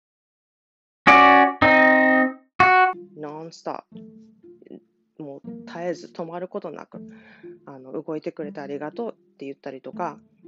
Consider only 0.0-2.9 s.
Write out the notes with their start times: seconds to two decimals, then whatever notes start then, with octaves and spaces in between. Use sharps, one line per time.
1.07 C#4 F#4 D5
1.62 C4 D#4
2.60 F#4